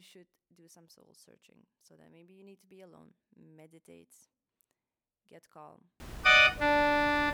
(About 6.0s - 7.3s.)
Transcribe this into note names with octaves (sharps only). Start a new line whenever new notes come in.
D5 D#5 F#5 D6 D#6
D4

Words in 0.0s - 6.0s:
should do some soul searching. So that maybe you need to be alone, meditate, get calm,